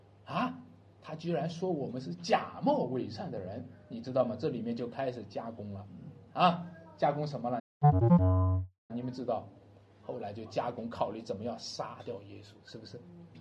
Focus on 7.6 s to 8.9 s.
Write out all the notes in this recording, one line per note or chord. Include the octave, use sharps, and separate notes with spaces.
D3
F#2
A#2
F3
F#2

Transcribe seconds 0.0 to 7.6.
啊，他居然说我们是假冒伪善的人，你知道吗？这里面就开始加工了，啊，加工什么了？